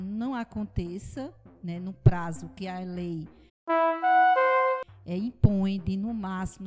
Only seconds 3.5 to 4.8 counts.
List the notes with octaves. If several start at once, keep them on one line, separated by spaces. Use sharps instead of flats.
E4
F#5
C5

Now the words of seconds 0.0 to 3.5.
não aconteça, né, no prazo que a lei